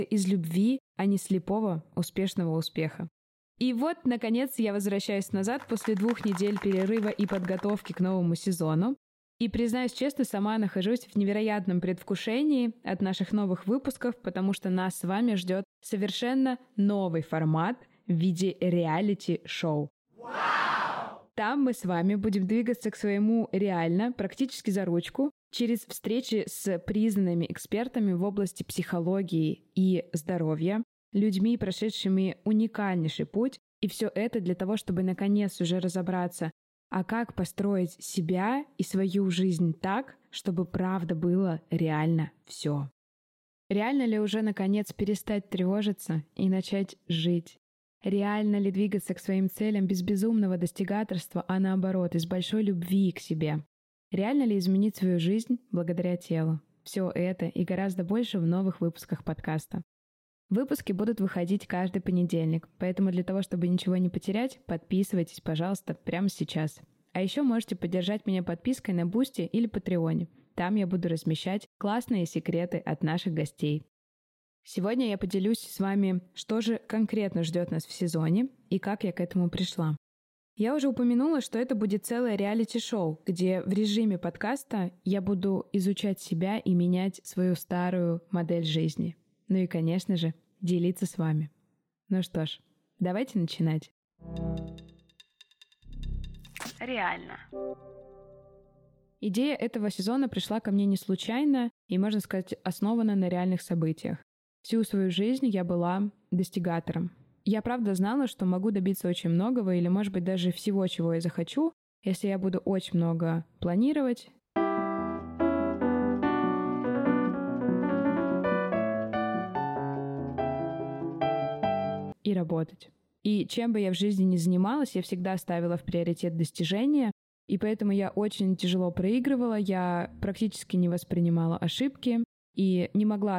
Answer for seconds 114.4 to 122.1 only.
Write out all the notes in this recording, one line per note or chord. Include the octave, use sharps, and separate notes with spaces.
G3 E4 G4
G3
E2
E2
E2 C#4 E4
G3
E2 B3 D4
G3
B2 D4 F#4
F#3
B2
B2 B3
C#4
F#3 B3 D4
F#3
C#4
B2
B3
F#3
D4
A2 C#4
F#3 D4
C#4 E4
F#3
B4 D5
F#3
A2 C#5 E5
A2
A2 D5 F#5
F#3
C#3 F#5 A5
C#3
C#3
E2
C#3 E5 G5
E3
C#3
E3
D3 E5 G5
D3
G2 E5 G5
D3